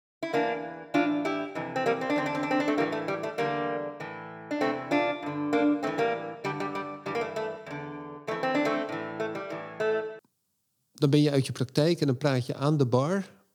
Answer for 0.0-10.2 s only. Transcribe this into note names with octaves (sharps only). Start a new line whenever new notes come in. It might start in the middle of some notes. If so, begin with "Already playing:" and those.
E4
E2 E3 A#3 D4
A2 E3 D4 F4
E4 G4
F2 C3 E3
C4
G3 A#3
C4
D4
E2 D3 C4
D4
C4
D4
C4
D4
A3 C4
A2 E3 G3 A#3
A3
G3
A3
E2 D3 G3 A#3
A2 E3
D4
E2 C3 E3 A3 C4
D4 F4
G2 D3
A#3 D4
A2 E3 A3 C4
G3 A#3
G2 D3 G3
G3
G3
G2 E3 G3
A#3
A3
A3
E2 D3
F2 E3 A3
C4
D4
A3 C4
A2 E3
A3
G3
A2 E3
A3